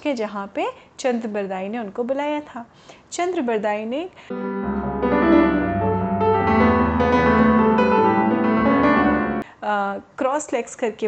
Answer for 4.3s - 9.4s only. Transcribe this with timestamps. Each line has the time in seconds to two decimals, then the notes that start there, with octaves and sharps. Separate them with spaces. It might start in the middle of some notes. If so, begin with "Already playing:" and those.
Already playing: G3 B3
4.43 G3
4.63 C#2
4.83 C#3
5.02 G3 B3
5.12 D4
5.22 C#2 E4
5.32 D4
5.42 F#3
5.62 G2
5.81 F#3 A4
6.01 G2
6.21 G3 A4
6.34 G4
6.40 E2
6.47 A3
6.60 E2 B3
6.79 E2
7.00 C#3 B3
7.12 B3
7.19 E2
7.26 A3
7.39 D2 B3
7.58 G3 A4
7.78 G3 B4
7.91 A4
7.97 A2
8.04 G4
8.17 A2
8.31 B3
8.37 G3
8.44 A3
8.57 D2 A3
8.66 C#4
8.70 B3
8.77 D2
8.83 D4
8.96 C#2 F#4
9.16 C#2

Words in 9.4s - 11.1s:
क्रॉस लेग्स करके